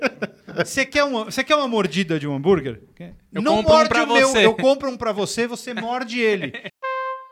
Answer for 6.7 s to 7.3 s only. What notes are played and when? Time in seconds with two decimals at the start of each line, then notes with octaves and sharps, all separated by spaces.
6.83 C5